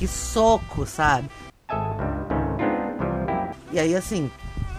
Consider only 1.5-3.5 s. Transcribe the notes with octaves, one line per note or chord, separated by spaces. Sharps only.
G#1 A4 D#5 E5 G#5 A5
C#2 G2 G3
C#2 G#2 C3 D#3 A3 C#4
G#3 B3 C4 D4 D#4 F4
C2 C3 E3 F3 G3
F#2 A#3 E4 G4 G5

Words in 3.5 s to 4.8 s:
E aí, assim,